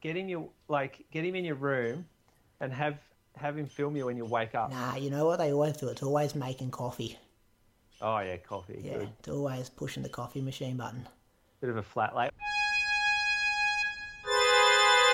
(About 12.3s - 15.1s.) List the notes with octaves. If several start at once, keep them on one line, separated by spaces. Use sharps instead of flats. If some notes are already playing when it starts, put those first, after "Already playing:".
G#5
G#4 B4 C5 A6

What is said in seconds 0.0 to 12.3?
Get him your like. Get him in your room, and have have him film you when you wake up. Nah, you know what they always do? It's always making coffee. Oh yeah, coffee. Yeah, Good. it's always pushing the coffee machine button. Bit of a flat lay.